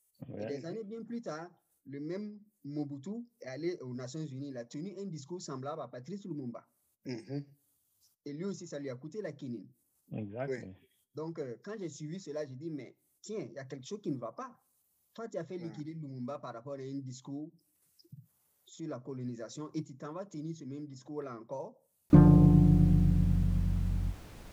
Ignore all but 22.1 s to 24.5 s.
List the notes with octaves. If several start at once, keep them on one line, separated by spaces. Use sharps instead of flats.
F#1 D3 F3 D4